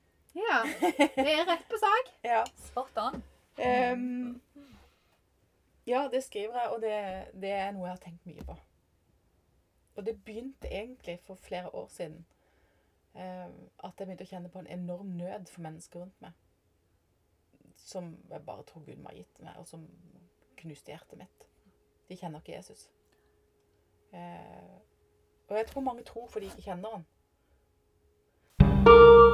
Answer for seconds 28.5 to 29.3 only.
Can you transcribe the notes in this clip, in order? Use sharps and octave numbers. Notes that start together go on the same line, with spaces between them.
C2 C#3 G3
A#4 D6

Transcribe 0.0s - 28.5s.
Ja. Det er rett på sak. ja. Spot on. Um, ja, det skriver jeg, og det, det er noe jeg har tenkt mye på. Og det begynte egentlig for flere år siden. um, at jeg begynte å kjenne på en enorm nød for mennesker rundt meg. Som jeg bare tror Gud må ha gitt meg, og som knuste hjertet mitt. De kjenner ikke Jesus. Eh, og jeg tror mange tror fordi de ikke kjenner han.